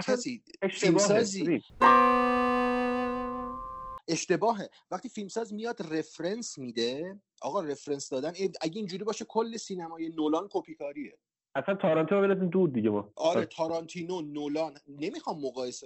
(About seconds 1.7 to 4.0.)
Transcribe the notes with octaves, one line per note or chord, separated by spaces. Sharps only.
B3 C5 A#5 D6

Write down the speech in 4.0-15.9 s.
اشتباهه. وقتی فیلمساز میاد reference میده. آقا reference دادن اگه اینجوری باشه کل سینمای نولان کپی کاریه اصلا تارانتینو ببینید دور دیگه ما آره تارانتینو نولان. نمی‌خوام مقایسه